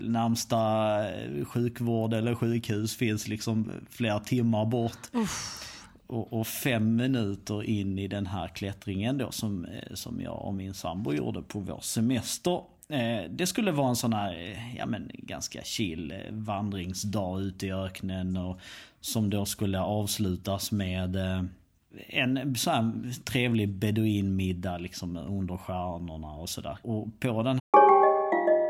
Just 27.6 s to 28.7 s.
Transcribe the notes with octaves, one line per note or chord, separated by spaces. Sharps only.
G4 G#4 C#5 G#5
G4 G5
D#5
F4 F5
D#5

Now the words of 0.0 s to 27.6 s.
närmsta eh, sjukvård eller sjukhus finns liksom flera timmar bort. Och, och, fem minuter in i den här klättringen då som, eh, som jag och min sambo gjorde på vår semester Eh, det skulle vara en sån här, eh, ja men ganska chill eh, vandringsdag ute i öknen och som då skulle avslutas med en så här trevlig beduinmiddag liksom under stjärnorna och sådär. Och på den